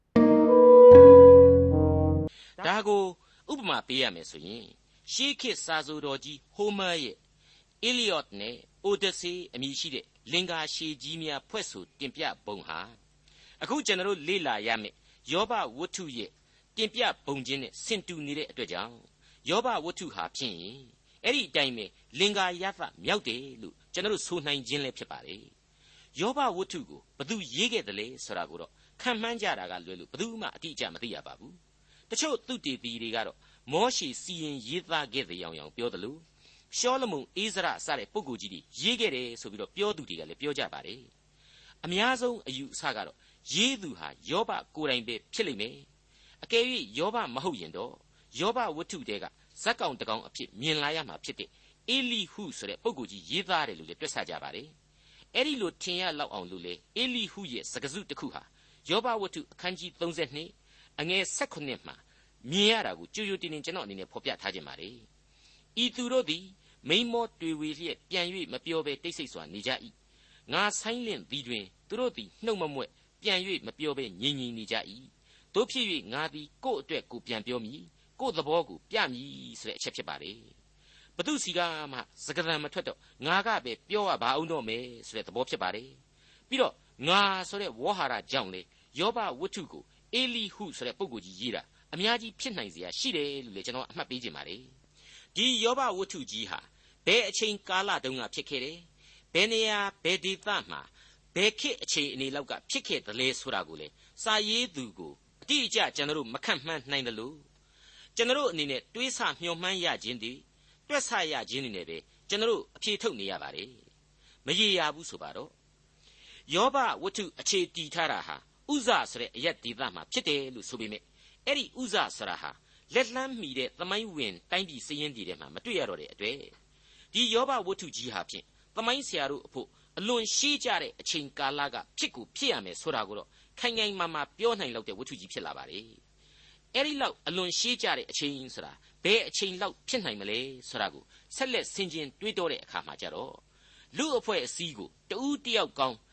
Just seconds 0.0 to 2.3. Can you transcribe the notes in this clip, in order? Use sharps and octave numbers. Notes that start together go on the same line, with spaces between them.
A#3 D#4
B4
F1 C#4
D#3